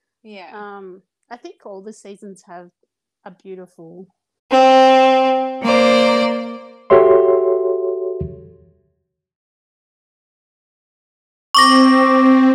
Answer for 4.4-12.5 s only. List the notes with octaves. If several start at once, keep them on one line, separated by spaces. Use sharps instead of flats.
C4
A#3 C5 D5
F#4 G4 A4 C#5 E5 C6
C4 C#6 D6 A#6